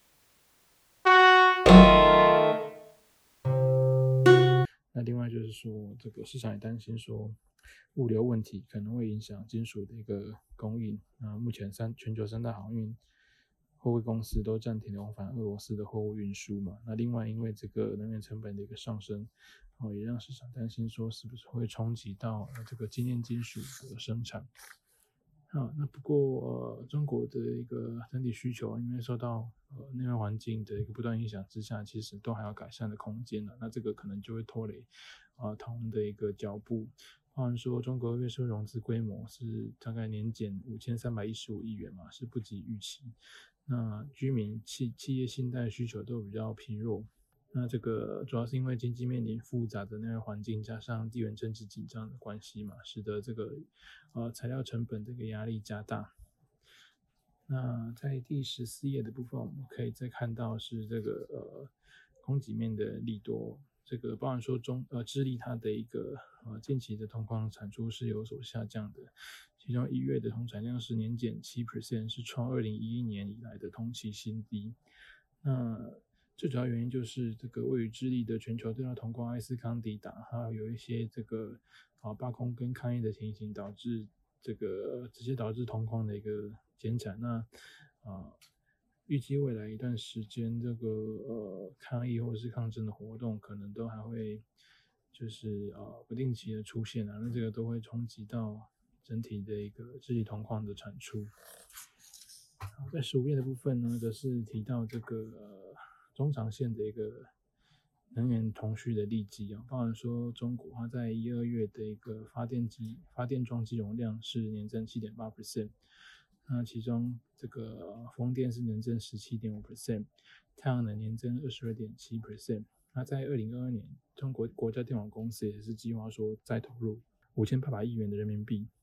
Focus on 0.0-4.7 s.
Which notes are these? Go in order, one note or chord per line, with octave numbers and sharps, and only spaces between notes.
F#4
G1 D#3 F#3 A3 F4
C3
F#4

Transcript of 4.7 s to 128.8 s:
那另外就是说，这个市场也担心说物流问题可能会影响金属的一个供应。那目前三全球三大航运。货柜公司都暂停往返俄罗斯的货物运输嘛？那另外，因为这个能源成本的一个上升，哦，也让市场担心说是不是会冲击到这个精炼金属的生产。啊，那不过呃，中国的一个整体需求，因为受到呃内外环境的一个不断影响之下，其实都还有改善的空间的。那这个可能就会拖累啊铜的一个脚步。话说，中国月收融资规模是大概年减五千三百一十五亿元嘛，是不及预期。那居民企企业信贷需求都比较疲弱。那这个主要是因为经济面临复杂的那个环境，加上地缘政治紧张的关系嘛，使得这个呃材料成本这个压力加大。那在第十四页的部分，我们可以再看到是这个呃供给面的利多。这个包含说中呃智利它的一个呃近期的铜矿产出是有所下降的，其中一月的铜产量是年减七 percent，是创二零一一年以来的同期新低。那最主要原因就是这个位于智利的全球最大铜矿埃斯康迪达，还有有一些这个啊罢工跟抗议的情形，导致这个直接导致铜矿的一个减产。那啊。预计未来一段时间，这个呃抗议或者是抗争的活动，可能都还会就是呃不定期的出现啊，那这个都会冲击到整体的一个智力铜矿的产出。在十五页的部分呢，则是提到这个呃中长线的一个 能源同需的利基啊，包含说中国它在一二月的一个发电机发电装机容量是年增七点八 percent。那其中这个风电是年增十七点五 percent，太阳能年增二十二点七 percent。那在二零二二年，中国国家电网公司也是计划说再投入五千八百亿元的人民币。